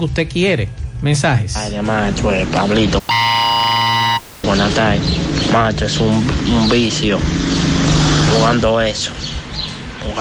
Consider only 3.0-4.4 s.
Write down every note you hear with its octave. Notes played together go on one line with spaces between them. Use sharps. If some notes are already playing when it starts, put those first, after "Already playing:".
A#5 C6